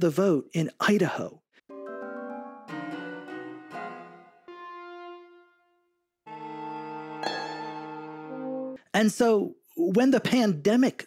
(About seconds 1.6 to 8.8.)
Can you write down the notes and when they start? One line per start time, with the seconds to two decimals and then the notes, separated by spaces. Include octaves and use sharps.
1.69 C#4 G4 D5 C6
1.86 A#3 B4 E5 E6 G6
2.01 A3 B3 C#4 D5 G5 F6
2.17 C#6
2.30 G#5
2.68 D3 F3 A#3 D4 D#4
2.91 F#3 D4 B4 A5
3.28 C3 D#4 F#4
3.71 C3 F3 G#3 B3 F5
4.48 F4
6.27 D#3 A3
7.23 G#5 A5
8.28 C4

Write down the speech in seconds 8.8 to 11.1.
And so when the pandemic